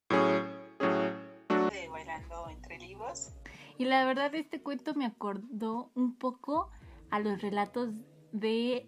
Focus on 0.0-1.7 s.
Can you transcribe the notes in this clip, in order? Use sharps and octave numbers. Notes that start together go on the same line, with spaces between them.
A2 F#3 C#4 G#4
A2 F#3 C#4 G#4
F#3 A3 D4 F#4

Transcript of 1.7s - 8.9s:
de Bailando entre Libros. Y la verdad este cuento me acordó un poco a los relatos de